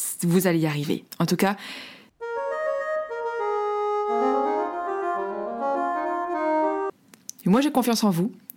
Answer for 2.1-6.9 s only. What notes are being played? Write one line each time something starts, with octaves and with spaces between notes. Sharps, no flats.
A#4
C#5
D#5
C#5
D#5
A#4
A#4
G#4
A#3
C4
C#4
D#4
F4
F4
G4
F4
G3
G#3
A#3
C#4
F4
D#4
F4
F4
D#4
G4